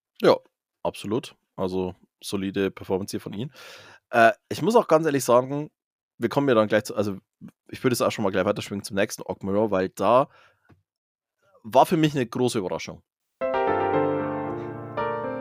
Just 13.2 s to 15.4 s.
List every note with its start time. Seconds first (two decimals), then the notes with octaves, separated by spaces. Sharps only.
13.41 C4 C5 E5
13.54 G4 A#4
13.67 G2 F4 A4
13.80 G4 A#4
13.93 D3 A4 C5
14.20 A3
14.46 A#2
14.71 A#2
14.97 A3 A#4 D5
15.24 C4